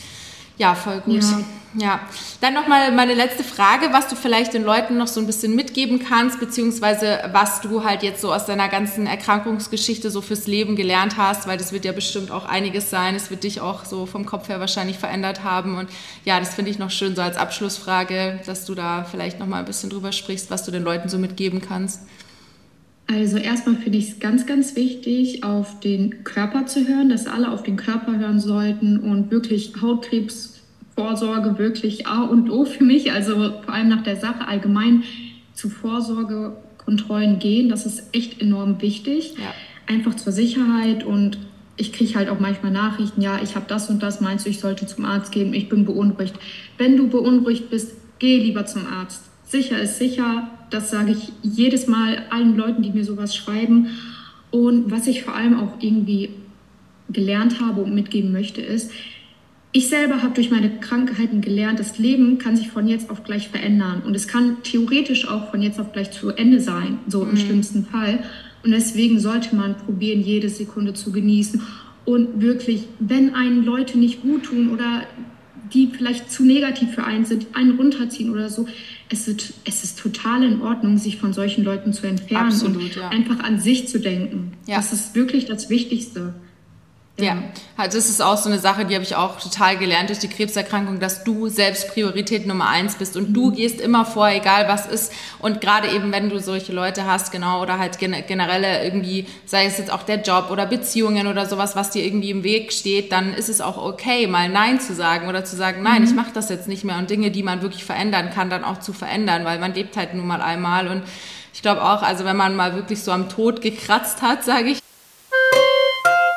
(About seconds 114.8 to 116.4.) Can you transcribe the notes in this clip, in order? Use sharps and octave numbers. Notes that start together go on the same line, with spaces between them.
C5
C5 C#5 C6
C5 F5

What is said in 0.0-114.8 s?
Ja, voll gut. Ja. Ja. Dann nochmal meine letzte Frage, was du vielleicht den Leuten noch so ein bisschen mitgeben kannst, beziehungsweise was du halt jetzt so aus deiner ganzen Erkrankungsgeschichte so fürs Leben gelernt hast, weil das wird ja bestimmt auch einiges sein. Es wird dich auch so vom Kopf her wahrscheinlich verändert haben. Und ja, das finde ich noch schön so als Abschlussfrage, dass du da vielleicht nochmal ein bisschen drüber sprichst, was du den Leuten so mitgeben kannst. Also erstmal finde ich es ganz, ganz wichtig, auf den Körper zu hören, dass alle auf den Körper hören sollten und wirklich Hautkrebs Vorsorge wirklich A und O für mich. Also vor allem nach der Sache allgemein zu Vorsorgekontrollen gehen. Das ist echt enorm wichtig. Ja. Einfach zur Sicherheit und ich kriege halt auch manchmal Nachrichten, ja, ich habe das und das, meinst du, ich sollte zum Arzt gehen, ich bin beunruhigt. Wenn du beunruhigt bist, geh lieber zum Arzt. Sicher ist sicher, das sage ich jedes Mal allen Leuten, die mir sowas schreiben. Und was ich vor allem auch irgendwie gelernt habe und mitgeben möchte, ist, ich selber habe durch meine Krankheiten gelernt, das Leben kann sich von jetzt auf gleich verändern und es kann theoretisch auch von jetzt auf gleich zu Ende sein, so im mhm. schlimmsten Fall. Und deswegen sollte man probieren, jede Sekunde zu genießen. Und wirklich, wenn einen Leute nicht gut tun oder die vielleicht zu negativ für einen sind, einen runterziehen oder so, es ist, es ist total in Ordnung, sich von solchen Leuten zu entfernen Absolut, und ja. einfach an sich zu denken. Ja. Das ist wirklich das Wichtigste. Ja, halt, das ist auch so eine Sache, die habe ich auch total gelernt durch die Krebserkrankung, dass du selbst Priorität Nummer eins bist und du mhm. gehst immer vor, egal was ist. Und gerade eben, wenn du solche Leute hast, genau, oder halt generelle irgendwie, sei es jetzt auch der Job oder Beziehungen oder sowas, was dir irgendwie im Weg steht, dann ist es auch okay, mal Nein zu sagen oder zu sagen, nein, mhm. ich mache das jetzt nicht mehr und Dinge, die man wirklich verändern kann, dann auch zu verändern, weil man lebt halt nun mal einmal und ich glaube auch, also wenn man mal wirklich so am Tod gekratzt hat, sage ich